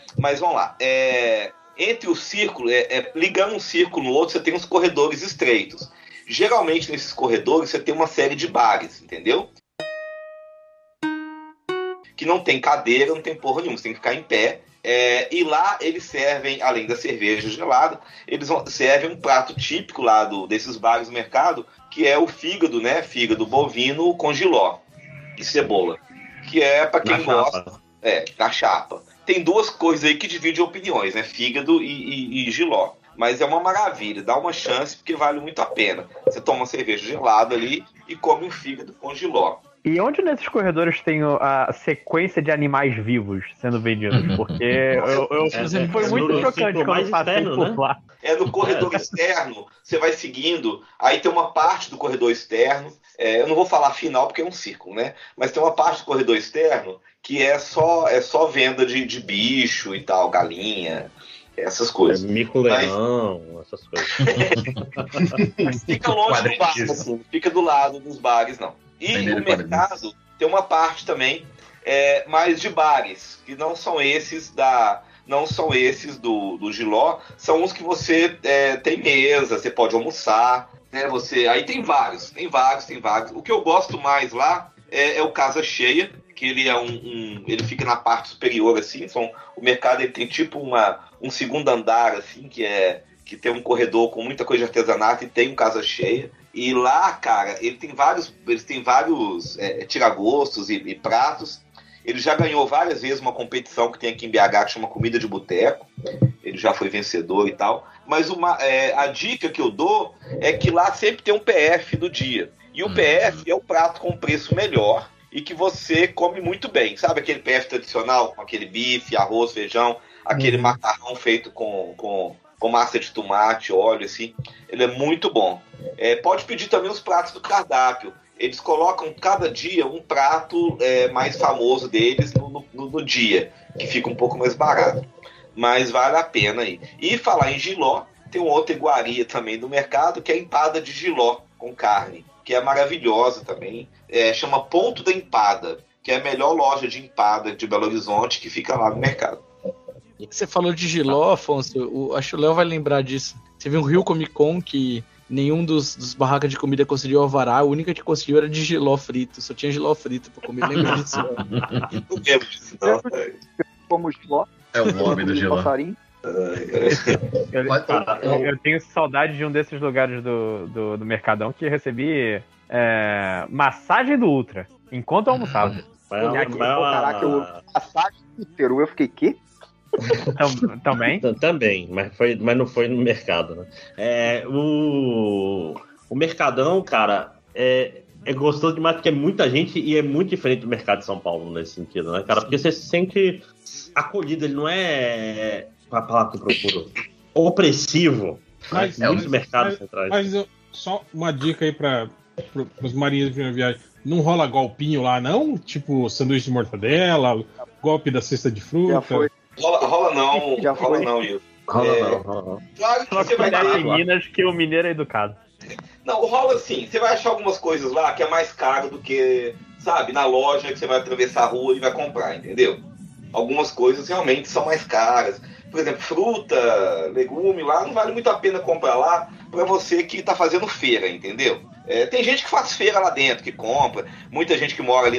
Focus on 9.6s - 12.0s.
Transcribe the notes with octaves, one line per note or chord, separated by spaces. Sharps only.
D#5
D#4
F#4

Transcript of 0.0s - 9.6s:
Mas vamos lá. É, entre o círculo, é, é, ligando um círculo no outro, você tem uns corredores estreitos. Geralmente nesses corredores você tem uma série de bares, entendeu?